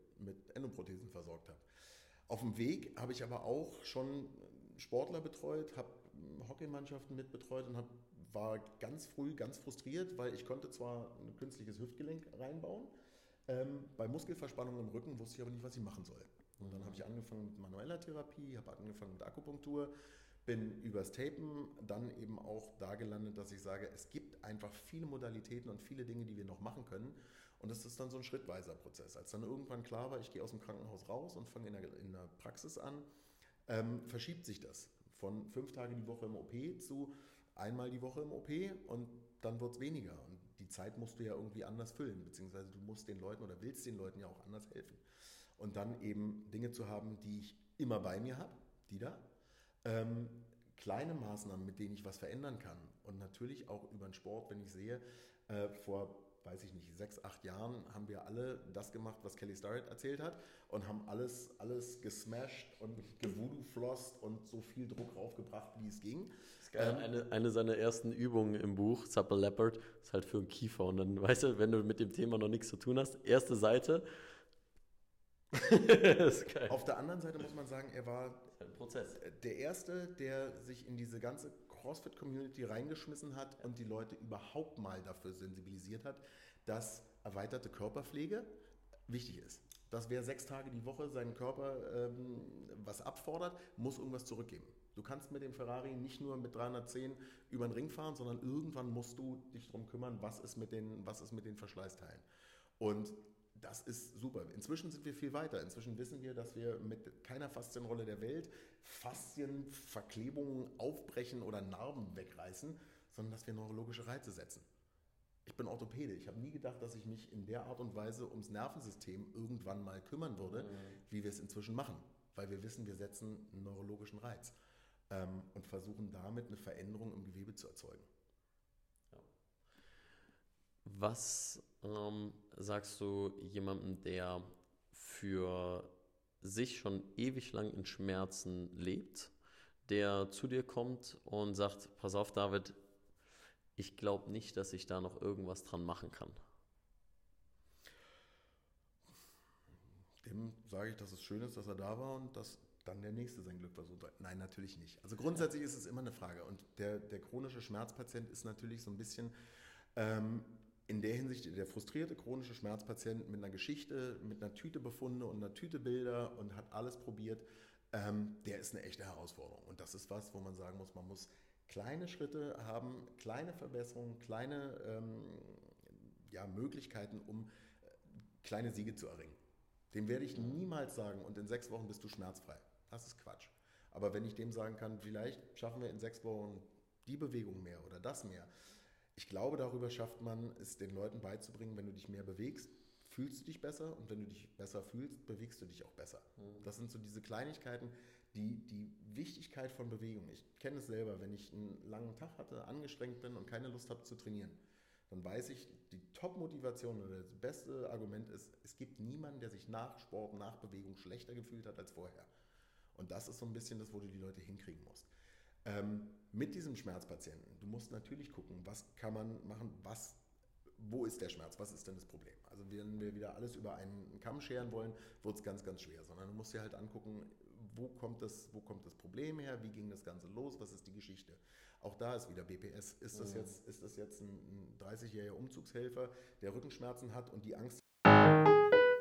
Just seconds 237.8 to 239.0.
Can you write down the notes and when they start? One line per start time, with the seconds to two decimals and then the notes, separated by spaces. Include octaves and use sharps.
238.05 G#1
238.24 D#3
238.46 G#4
238.72 B4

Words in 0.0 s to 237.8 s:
mit Endoprothesen versorgt habe. Auf dem Weg habe ich aber auch schon Sportler betreut, habe Hockeymannschaften mitbetreut und hab, war ganz früh ganz frustriert, weil ich konnte zwar ein künstliches Hüftgelenk reinbauen, ähm, bei Muskelverspannung im Rücken wusste ich aber nicht, was ich machen soll. Und dann habe ich angefangen mit manueller Therapie, habe angefangen mit Akupunktur, bin übers Tapen dann eben auch da gelandet, dass ich sage, es gibt einfach viele Modalitäten und viele Dinge, die wir noch machen können. Und das ist dann so ein schrittweiser Prozess. Als dann irgendwann klar war, ich gehe aus dem Krankenhaus raus und fange in der, in der Praxis an, ähm, verschiebt sich das von fünf Tage die Woche im OP zu einmal die Woche im OP und dann wird es weniger. Und die Zeit musst du ja irgendwie anders füllen, beziehungsweise du musst den Leuten oder willst den Leuten ja auch anders helfen. Und dann eben Dinge zu haben, die ich immer bei mir habe, die da. Ähm, kleine Maßnahmen, mit denen ich was verändern kann. Und natürlich auch über den Sport, wenn ich sehe, äh, vor weiß ich nicht, sechs, acht Jahren haben wir alle das gemacht, was Kelly Starrett erzählt hat und haben alles, alles gesmashed und gewoodoo-flossed und so viel Druck raufgebracht, wie es ging. Ähm, eine, eine seiner ersten Übungen im Buch, Supple Leopard, ist halt für einen Kiefer. Und dann, weißt du, wenn du mit dem Thema noch nichts zu tun hast, erste Seite. Auf der anderen Seite muss man sagen, er war der Erste, der sich in diese ganze CrossFit-Community reingeschmissen hat und die Leute überhaupt mal dafür sensibilisiert hat, dass erweiterte Körperpflege wichtig ist. Dass wer sechs Tage die Woche seinen Körper ähm, was abfordert, muss irgendwas zurückgeben. Du kannst mit dem Ferrari nicht nur mit 310 über den Ring fahren, sondern irgendwann musst du dich darum kümmern, was ist mit den, was ist mit den Verschleißteilen. Und das ist super. Inzwischen sind wir viel weiter. Inzwischen wissen wir, dass wir mit keiner Faszienrolle der Welt Faszienverklebungen aufbrechen oder Narben wegreißen, sondern dass wir neurologische Reize setzen. Ich bin Orthopäde. Ich habe nie gedacht, dass ich mich in der Art und Weise ums Nervensystem irgendwann mal kümmern würde, mhm. wie wir es inzwischen machen. Weil wir wissen, wir setzen einen neurologischen Reiz ähm, und versuchen damit eine Veränderung im Gewebe zu erzeugen. Was ähm, sagst du jemandem, der für sich schon ewig lang in Schmerzen lebt, der zu dir kommt und sagt, pass auf David, ich glaube nicht, dass ich da noch irgendwas dran machen kann? Dem sage ich, dass es schön ist, dass er da war und dass dann der Nächste sein Glück versucht. Nein, natürlich nicht. Also grundsätzlich ist es immer eine Frage. Und der, der chronische Schmerzpatient ist natürlich so ein bisschen ähm, in der Hinsicht der frustrierte chronische Schmerzpatient mit einer Geschichte, mit einer Tüte Befunde und einer Tüte Bilder und hat alles probiert, ähm, der ist eine echte Herausforderung. Und das ist was, wo man sagen muss, man muss kleine Schritte haben, kleine Verbesserungen, kleine ähm, ja, Möglichkeiten, um äh, kleine Siege zu erringen. Dem werde ich niemals sagen, und in sechs Wochen bist du schmerzfrei. Das ist Quatsch. Aber wenn ich dem sagen kann, vielleicht schaffen wir in sechs Wochen die Bewegung mehr oder das mehr, ich glaube, darüber schafft man es den Leuten beizubringen, wenn du dich mehr bewegst, fühlst du dich besser und wenn du dich besser fühlst, bewegst du dich auch besser. Das sind so diese Kleinigkeiten, die die Wichtigkeit von Bewegung. Ich kenne es selber, wenn ich einen langen Tag hatte, angestrengt bin und keine Lust habe zu trainieren, dann weiß ich, die Top-Motivation oder das beste Argument ist, es gibt niemanden, der sich nach Sport, nach Bewegung schlechter gefühlt hat als vorher. Und das ist so ein bisschen das, wo du die Leute hinkriegen musst. Ähm, mit diesem Schmerzpatienten, du musst natürlich gucken, was kann man machen, was wo ist der Schmerz, was ist denn das Problem? Also wenn wir wieder alles über einen Kamm scheren wollen, wird es ganz, ganz schwer, sondern du musst dir halt angucken, wo kommt, das, wo kommt das Problem her, wie ging das Ganze los, was ist die Geschichte. Auch da ist wieder BPS. Ist das jetzt, ist das jetzt ein 30-jähriger Umzugshelfer, der Rückenschmerzen hat und die Angst